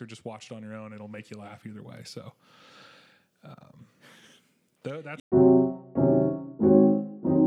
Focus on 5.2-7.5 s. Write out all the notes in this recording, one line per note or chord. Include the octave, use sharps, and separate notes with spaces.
C3 F#3 C4 F#4
C3 D#3 F#3 C#4
D#3 G#3 C4 F#4 C#5
D#3 F#3 C4 D#4